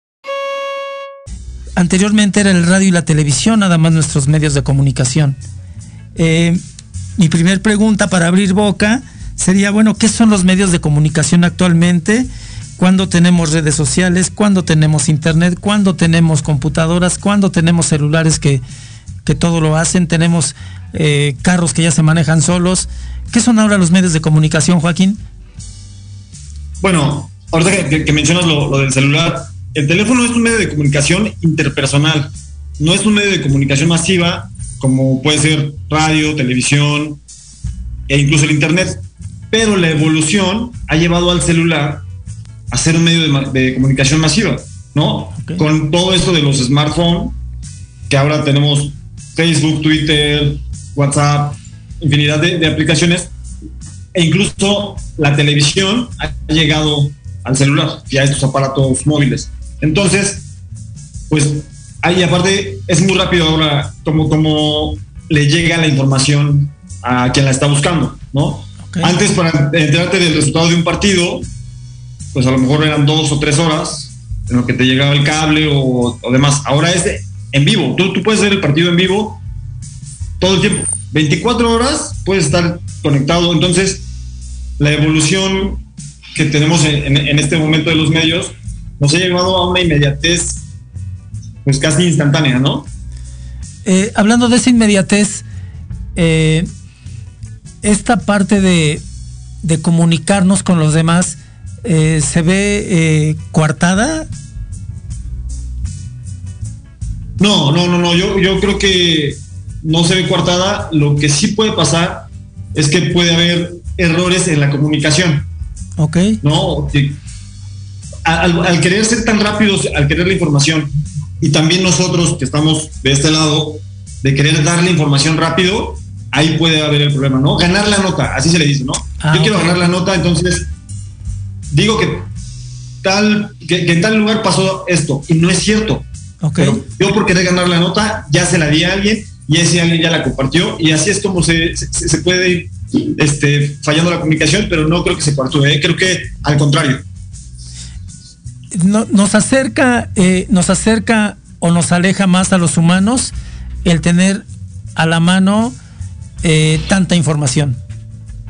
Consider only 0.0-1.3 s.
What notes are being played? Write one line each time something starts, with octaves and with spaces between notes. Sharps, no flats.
C#5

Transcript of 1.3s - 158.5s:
anteriormente era el radio y la televisión, nada más nuestros medios de comunicación. Eh, mi primer pregunta para abrir boca sería, bueno, ¿qué son los medios de comunicación actualmente? ¿Cuándo tenemos redes sociales? ¿Cuándo tenemos internet? ¿Cuándo tenemos computadoras? ¿Cuándo tenemos celulares que, que todo lo hacen? ¿Tenemos eh, carros que ya se manejan solos? ¿Qué son ahora los medios de comunicación, Joaquín? Bueno, ahorita que, mencionas lo, lo del celular, el teléfono es un medio de comunicación interpersonal, no es un medio de comunicación masiva como puede ser radio, televisión e incluso el internet. Pero la evolución ha llevado al celular a ser un medio de, de comunicación masiva, ¿no? Con todo esto de los smartphones, que ahora tenemos Facebook, Twitter, WhatsApp, infinidad de, de aplicaciones, e incluso la televisión ha llegado al celular y a estos aparatos móviles. Entonces, pues ahí aparte es muy rápido ahora como, como le llega la información a quien la está buscando, ¿no? Ok. Antes para enterarte del resultado de un partido, pues a lo mejor eran dos o tres horas en lo que te llegaba el cable o, o demás. Ahora es de- en vivo. Tú, tú puedes ver el partido en vivo todo el tiempo. 24 horas puedes estar conectado. Entonces, la evolución que tenemos en, este momento de los medios nos ha llevado a una inmediatez pues casi instantánea, ¿no? Eh, hablando de esa inmediatez, eh, esta parte de, de comunicarnos con los demás eh, se ve coartada. No, no, no, no. Yo, yo creo que no se ve coartada. Lo que sí puede pasar es que puede haber errores en la comunicación, Ok. ¿no? Que Al, al querer ser tan rápidos, al querer la información, y también nosotros que estamos de este lado, de querer darle información rápido, ahí puede haber el problema, ¿no? Ganar la nota, así se le dice, ¿no? Ah, yo quiero ganar la nota, entonces digo que tal, que, que en tal lugar pasó esto, y no es cierto. Ok. Pero yo por querer ganar la nota ya se la di a alguien y ese alguien ya la compartió y así es como se, se, se puede ir este, fallando la comunicación, pero no creo que se cuartúe, ¿eh? creo que al contrario. No- nos acerca, eh, nos acerca o nos aleja más a los humanos el tener a la mano eh, tanta información.